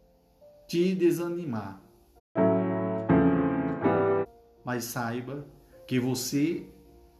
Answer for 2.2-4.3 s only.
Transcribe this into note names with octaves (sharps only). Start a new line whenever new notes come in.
A2 F#3 A3 C#4 E4
E2 C#3 F3 A3 C4
G#2 E3 G3 B3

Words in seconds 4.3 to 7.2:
Mas saiba que você